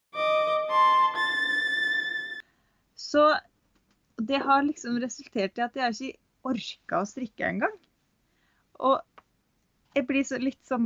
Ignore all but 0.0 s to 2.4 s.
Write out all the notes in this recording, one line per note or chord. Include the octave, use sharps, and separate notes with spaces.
D#5 D6
A5 C6
A6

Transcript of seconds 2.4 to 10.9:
Så det har liksom resultert i at jeg ikke orka å strikke engang. Og jeg blir så, litt sånn